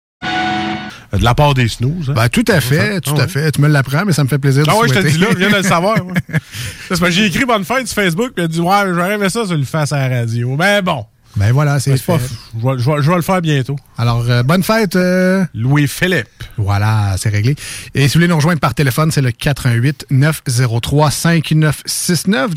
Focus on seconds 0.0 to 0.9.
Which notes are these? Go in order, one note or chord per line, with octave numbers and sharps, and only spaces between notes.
C#2 E3 F#5